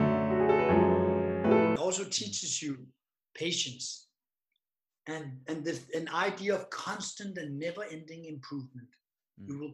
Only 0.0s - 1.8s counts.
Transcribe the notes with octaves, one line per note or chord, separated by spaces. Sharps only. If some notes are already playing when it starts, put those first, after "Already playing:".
Already playing: F#2 D3 F#3 A3
F#4
G#4
A4
B4
F#2 F3 G#3 C#5
A2 F3 A3 B4
A4
B4